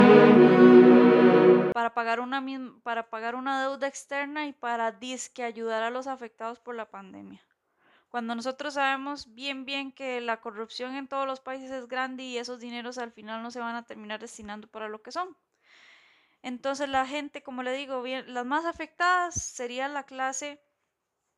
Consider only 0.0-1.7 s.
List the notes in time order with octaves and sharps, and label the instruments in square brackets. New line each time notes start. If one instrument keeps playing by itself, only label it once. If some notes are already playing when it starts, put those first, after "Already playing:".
Already playing: [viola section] D#3 G#3 B3
D#3 F#3 B3 F#4